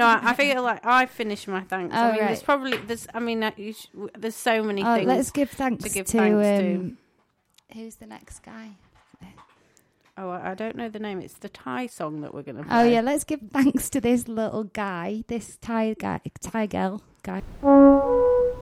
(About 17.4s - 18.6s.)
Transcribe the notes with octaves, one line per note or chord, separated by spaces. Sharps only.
C#4
B4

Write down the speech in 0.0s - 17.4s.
No, I, I feel like I finished my thanks. Oh, I mean, there's probably there's. I mean, uh, you sh- there's so many Oh, things. let's give thanks to give to, thanks to. Who's the next guy? Oh, I I don't know the name. It's the Thai song that we're going to play. Oh yeah, let's give thanks to this little guy, this Thai guy, Thai girl guy.